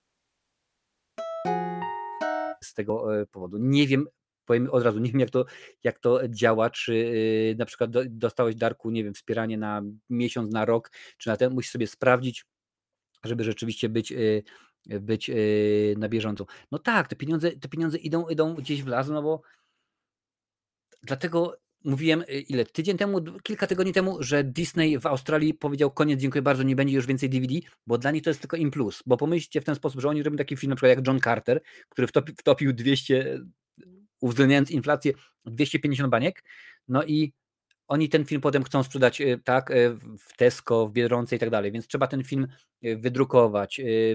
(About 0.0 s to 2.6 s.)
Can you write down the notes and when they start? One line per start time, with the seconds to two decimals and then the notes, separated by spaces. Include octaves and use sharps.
1.18 E5
1.45 F3 F#4 G#4
1.82 A#5
2.21 D#4 E5 F#5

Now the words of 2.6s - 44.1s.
z tego powodu. Nie wiem, powiem od razu, nie wiem jak to, jak to działa, czy na przykład dostałeś Darku, nie wiem, wspieranie na miesiąc, na rok, czy na ten, musisz sobie sprawdzić, żeby rzeczywiście być być na bieżąco. No tak, te pieniądze, te pieniądze idą, idą gdzieś w las, no bo Dlatego mówiłem y, ile? Tydzień temu, kilka tygodni temu, że Disney w Australii powiedział koniec, dziękuję bardzo, nie będzie już więcej DVD, bo dla nich to jest tylko im plus. Bo pomyślcie w ten sposób, że oni robią taki film na przykład jak John Carter, który wtopi, wtopił 200, uwzględniając inflację, 250 baniek, no i oni ten film potem chcą sprzedać y, tak y, w Tesco, w Biedronce i tak dalej, więc trzeba ten film wydrukować,